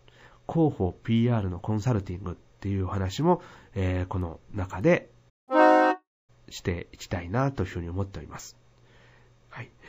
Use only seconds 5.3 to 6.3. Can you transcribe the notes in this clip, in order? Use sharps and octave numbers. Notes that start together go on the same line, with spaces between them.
C4 D#4 F#4